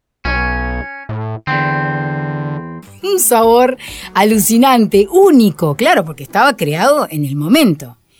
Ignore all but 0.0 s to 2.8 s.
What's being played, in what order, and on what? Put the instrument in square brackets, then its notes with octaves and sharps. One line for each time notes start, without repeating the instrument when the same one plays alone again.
[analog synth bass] B1 [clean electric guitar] C#4
[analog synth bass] A2
[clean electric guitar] E2 C4 [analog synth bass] D3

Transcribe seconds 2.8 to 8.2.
Un sabor alucinante, único, claro, porque estaba creado en el momento.